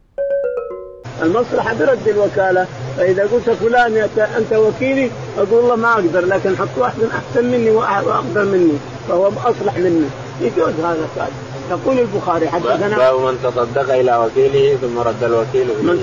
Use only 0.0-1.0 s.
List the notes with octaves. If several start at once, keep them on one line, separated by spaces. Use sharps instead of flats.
C#5
C#5
B4
A#4
F#4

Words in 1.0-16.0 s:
المصلحة برد الوكالة. فإذا قلت فلان أنت وكيلي أقول والله ما أقدر لكن حط واحد أحسن مني وأقدر مني فهو أصلح مني. يجوز هذا كان يقول البخاري حدثنا باب من تصدق إلى وكيله ثم رد الوكيل من